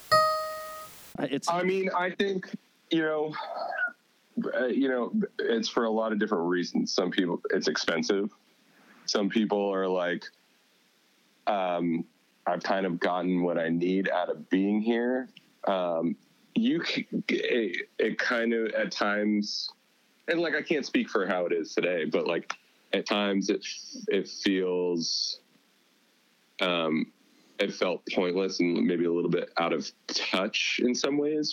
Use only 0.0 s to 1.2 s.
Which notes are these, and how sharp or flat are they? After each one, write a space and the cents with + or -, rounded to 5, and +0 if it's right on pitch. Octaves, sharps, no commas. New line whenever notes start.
D#5 +10